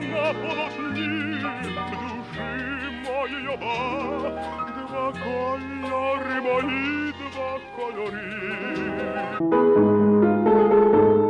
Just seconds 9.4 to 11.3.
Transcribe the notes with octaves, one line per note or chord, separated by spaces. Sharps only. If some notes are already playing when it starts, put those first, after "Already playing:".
Already playing: E3
B3 G#4 B4
G#2
G#3
F4
G#3 A4
G#4
G#3 A4
G#2 A4